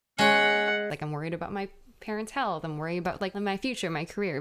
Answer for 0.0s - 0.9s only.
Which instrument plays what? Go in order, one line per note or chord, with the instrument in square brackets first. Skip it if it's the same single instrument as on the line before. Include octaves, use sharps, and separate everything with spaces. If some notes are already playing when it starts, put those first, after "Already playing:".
[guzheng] G#3 [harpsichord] C#4 C#5 [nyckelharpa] F#5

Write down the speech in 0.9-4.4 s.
Like I'm worried about my parents' health. I'm worried about like my future, my career.